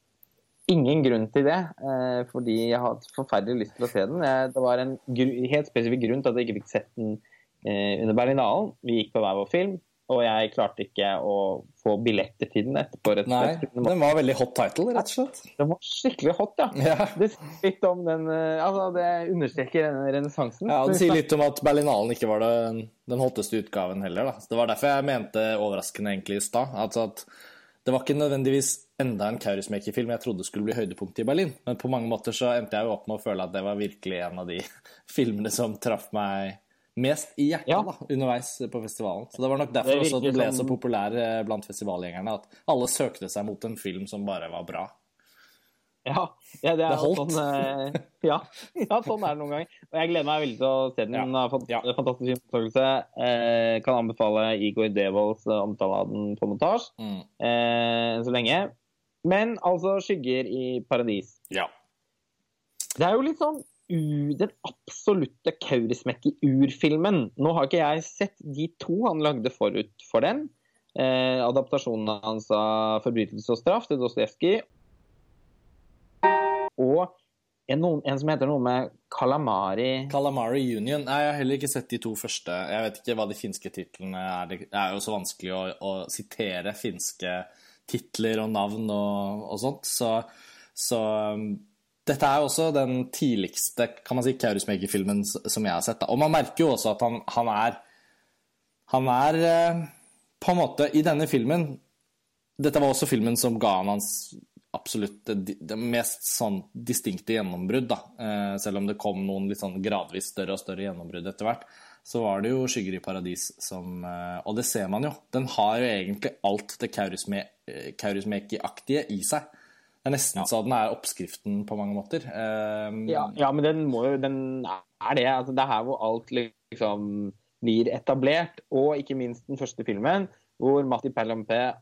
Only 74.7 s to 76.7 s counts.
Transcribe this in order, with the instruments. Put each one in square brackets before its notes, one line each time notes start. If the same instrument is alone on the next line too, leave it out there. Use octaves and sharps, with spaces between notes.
[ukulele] G4 D#5 [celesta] A#5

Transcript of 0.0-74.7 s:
ingen grunn til det, eh, fordi jeg har hatt forferdelig lyst til å se den. Jeg, det var en helt spesifikk grunn til at jeg ikke fikk sett den eh, under Berlinalen. Vi gikk på hver vår film, og jeg klarte ikke å få billetter til den etterpå. rett og Nei, slett. Den var- den var veldig hot title, rett og slett. Den var skikkelig hot, ja. Ja. Det litt om den eh, Altså, det understreker denne renessansen. Ja, Det sier litt om at Berlinalen ikke var det, den hotteste utgaven heller. Da. Det var derfor jeg mente overraskende egentlig i stad. Altså at det var ikke nødvendigvis enda en Kaurismäki-film jeg trodde skulle bli høydepunktet i Berlin. Men på mange måter så endte jeg jo opp med å føle at det var virkelig en av de filmene som traff meg mest i hjertet Ja. da, underveis på festivalen. Så Det var nok derfor Det også den ble så populær eh, blant festivalgjengerne. At alle søkte seg mot en film som bare var bra. Ja, ja, det er Det holdt. sånn eh, ja, ja, sånn er det noen ganger. Og jeg gleder meg veldig til å se den. Ja. Ja. fantastisk fin. Eh, kan anbefale Igor Devolds eh, omtale av den på montasje Mm. eh, så lenge. Men altså Skygger i paradis. Ja. Det er jo litt sånn den absolutte Kaurismäki-urfilmen. Nå har ikke jeg sett de to han lagde forut for den. Eh, adaptasjonen hans av 'Forbrytelse og straff' til Dostojevskij.